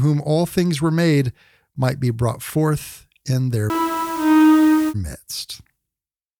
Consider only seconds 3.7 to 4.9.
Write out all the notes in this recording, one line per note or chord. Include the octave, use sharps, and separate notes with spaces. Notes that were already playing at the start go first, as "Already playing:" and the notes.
Already playing: E4
D#4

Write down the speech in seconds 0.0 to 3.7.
whom all things were made might be brought forth in their